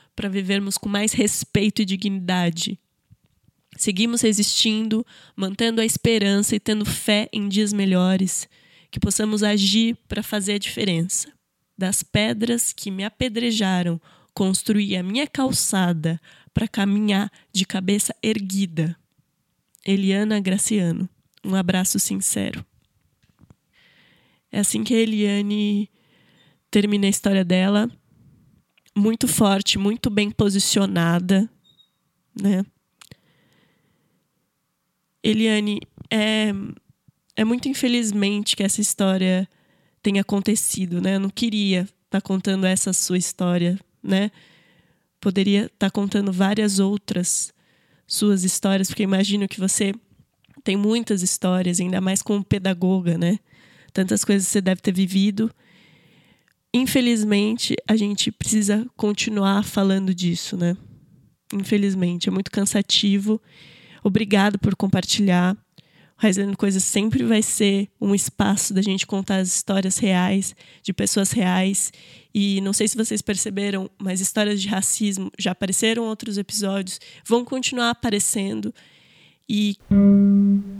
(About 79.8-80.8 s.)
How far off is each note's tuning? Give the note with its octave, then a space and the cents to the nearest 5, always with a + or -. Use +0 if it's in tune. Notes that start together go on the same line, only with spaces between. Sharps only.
G3 +35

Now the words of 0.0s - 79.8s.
para vivermos com mais respeito e dignidade. Seguimos resistindo, mantendo a esperança e tendo fé em dias melhores, que possamos agir para fazer a diferença. Das pedras que me apedrejaram, construí a minha calçada para caminhar de cabeça erguida. Eliana Graciano. Um abraço sincero. É assim que a Eliane termina a história dela muito forte, muito bem posicionada, né? Eliane, é, é muito infelizmente que essa história tenha acontecido, né? Eu não queria estar tá contando essa sua história, né? Poderia estar tá contando várias outras suas histórias, porque imagino que você tem muitas histórias, ainda mais como pedagoga, né? Tantas coisas você deve ter vivido infelizmente, a gente precisa continuar falando disso, né? Infelizmente, é muito cansativo. Obrigado por compartilhar. O Coisas sempre vai ser um espaço da gente contar as histórias reais, de pessoas reais. E não sei se vocês perceberam, mas histórias de racismo já apareceram outros episódios, vão continuar aparecendo. E